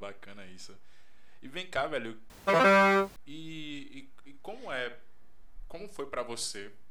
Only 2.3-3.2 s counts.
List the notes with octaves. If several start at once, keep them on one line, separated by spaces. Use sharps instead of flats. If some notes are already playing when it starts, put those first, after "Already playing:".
G3
E3
C4
G3